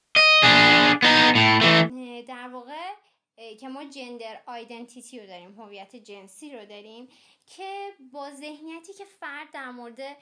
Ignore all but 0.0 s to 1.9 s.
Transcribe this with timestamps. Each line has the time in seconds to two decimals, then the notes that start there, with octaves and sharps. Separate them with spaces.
0.16 D#5
0.43 D4 G#4
1.02 B3 D#4
1.35 A2
1.61 E3 A3